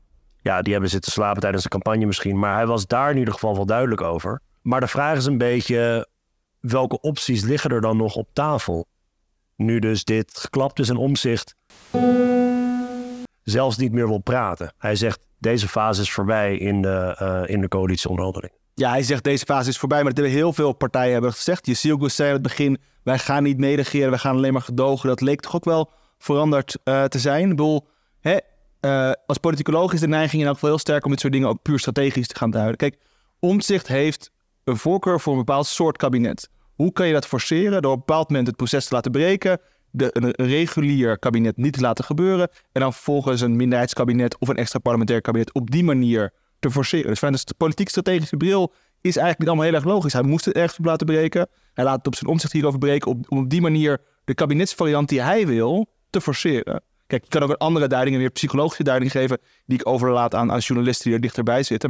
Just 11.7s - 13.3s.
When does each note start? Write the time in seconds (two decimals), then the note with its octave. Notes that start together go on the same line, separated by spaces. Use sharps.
11.94 B3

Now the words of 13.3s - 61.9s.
zelfs niet meer wil praten. Hij zegt, deze fase is voorbij in de, uh, in de coalitieonderhandeling. Ja, hij zegt deze fase is voorbij, maar dat hebben heel veel partijen hebben gezegd. Je ziet zei aan het begin, wij gaan niet meeregeren, wij gaan alleen maar gedogen. Dat leek toch ook wel veranderd uh, te zijn. Ik bedoel, hè, uh, als politicoloog is de neiging in elk geval heel sterk om dit soort dingen ook puur strategisch te gaan duiden. Kijk, Omtzigt heeft een voorkeur voor een bepaald soort kabinet. Hoe kan je dat forceren? Door op een bepaald moment het proces te laten breken, de, een, regulier kabinet niet te laten gebeuren en dan vervolgens een minderheidskabinet of een extra parlementair kabinet op die manier te forceren. Dus vanuit de politiek-strategische bril is eigenlijk niet allemaal heel erg logisch. Hij moest het ergens op laten breken. Hij laat het op zijn omzicht hierover breken om op die manier de kabinetsvariant die hij wil te forceren. Kijk, je kan ook een andere duiding, een meer psychologische duiding geven, die ik overlaat aan, aan journalisten die er dichterbij zitten.